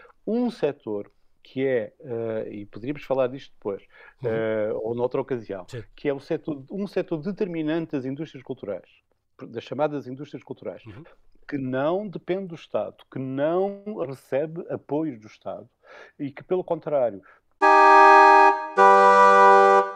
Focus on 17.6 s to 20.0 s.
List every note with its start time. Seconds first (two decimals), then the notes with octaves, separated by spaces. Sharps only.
17.62 D#4 G4 G#5
18.77 G3 G4 B4